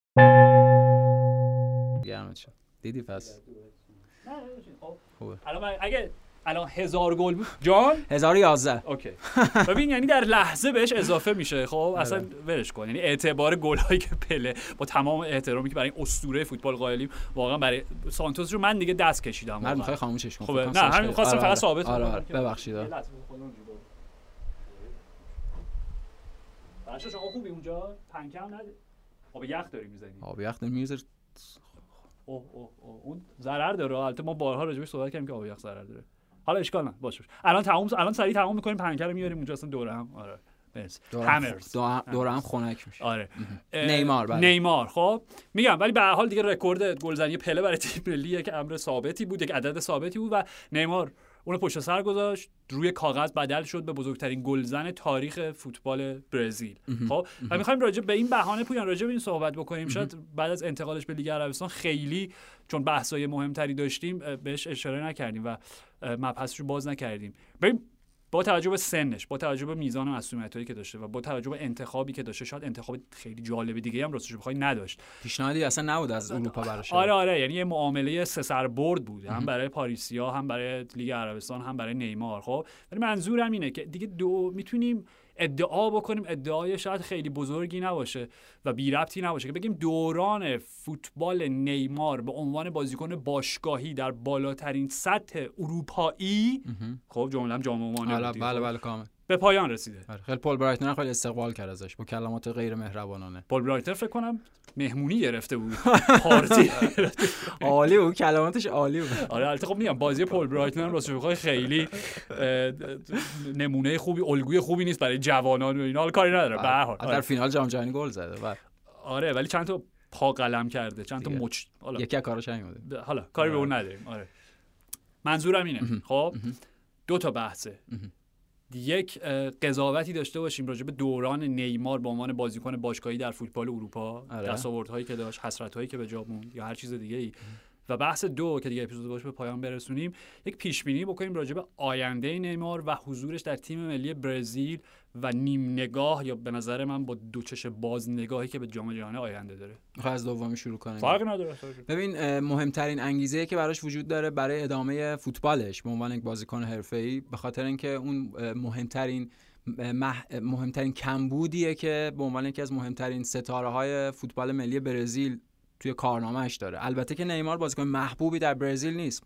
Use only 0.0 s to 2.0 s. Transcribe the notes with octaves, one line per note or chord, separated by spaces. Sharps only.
B2 C5 G#5 A6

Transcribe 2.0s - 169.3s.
گرمت شد دیدی پس خب. خوبه. الان اگه الان هزار گل بود. جان؟ 1011 اوکی. ببین یعنی در لحظه بهش اضافه میشه. خب اصلا ولش کن. یعنی اعتبار گل هایی که پله با تمام احترامی که برای این اسطوره فوتبال قائلیم واقعا برای سانتوس رو من دیگه دست کشیدم. من. می‌خوای خاموشش کنم. کنم نه، همین می‌خواستم آره، فقط آره. ثابت آره کنم. آره. ببخشید. آره. بچه شما خوبی اونجا؟ پنکم نده. آب یخ داری می‌زنی. آب یخ نمی‌ذاره اوه اوه اوه. اون ضرر داره. البته ما بارها راجبش صحبت کردیم که آب یخ ضرر داره. حالا اشکال نه باشه باشه. الان تمام الان سریع تمام می‌کنیم پنکه رو میاریم اونجا اصلا دوره هم آره. هم دوره هم خنک میشه. آره. نیمار، بله. نیمار. خب میگم ولی به هر حال دیگه رکورد گلزنی پله برای تیم ملیه که امر ثابتی بود یک عدد ثابتی بود و نیمار اون پشت سر گذاشت روی کاغذ بدل شد به بزرگترین گلزن تاریخ فوتبال برزیل. خب؟ و می‌خوایم راجع به این بهانه پویان راجع به این صحبت بکنیم. شاید بعد از انتقالش به لیگ عربستان خیلی چون بحثای مهمتری داشتیم بهش اشاره نکردیم و اه، مبحث رو باز نکردیم. ببین با توجه به سنش با توجه به میزان مسئولیتایی که داشته و با توجه به انتخابی که داشته شاید انتخاب خیلی جالب دیگه هم راستش بخوای نداشت. پیشنهادی اصلا نبود از اروپا براش. آره آره یعنی یه معامله سه سر برد بود. هم برای پاریسیا هم برای لیگ عربستان هم برای نیمار. خب ولی منظورم اینه که دیگه دو می‌تونیم ادعا بکنیم ادعای شاید خیلی بزرگی نباشه و بی ربطی نباشه که بگیم دوران فوتبال نیمار به عنوان بازیکن باشگاهی در بالاترین سطح اروپایی خب جمله‌ام جامع مانع بله بله بله کامل. به پایان رسیده. آره. خیلی پول برایتون خیلی استقبال کرد ازش با کلمات غیر مهربانانه. پول برایتر فکر کنم مهمونی گرفته بود. پارتی. عالی بود کلماتش عالی بود. آره البته خب میگم بازی پول برایتون هم راستش بخوای خیلی نمونه خوبی الگوی خوبی نیست برای جوانان و اینا کاری نداره به هر حال. در آره. فینال جام جهانی گل زده و آره ولی چند تا پا قلم کرده چند تا. مچ حالا. یکی از کاراش همین بوده. حالا کاری به اون نداریم آره. منظورم اینه خب؟ دو تا بحثه. یک قضاوتی داشته باشیم راجع به دوران نیمار به عنوان بازیکن باشگاهی در فوتبال اروپا آره. دستاوردهایی که داشت حسرت‌هایی که به جا موند یا هر چیز دیگه ای و بحث دو که دیگه اپیزود باشه به پایان برسونیم یک پیش بینی بکنیم راجع به آینده نیمار و حضورش در تیم ملی برزیل و نیم نگاه یا به نظر من با دو چش باز نگاهی که به جام جهانی آینده داره. می‌خوای از دومی شروع کنیم؟ فرق نداره. ببین مهمترین انگیزه که براش وجود داره برای ادامه فوتبالش به عنوان یک بازیکن حرفه‌ای به خاطر اینکه اون مهمترین مح- مهمترین کمبودیه که به عنوان یکی از مهمترین ستاره های فوتبال ملی برزیل توی کارنامهش داره. البته که نیمار بازیکن محبوبی در برزیل نیست.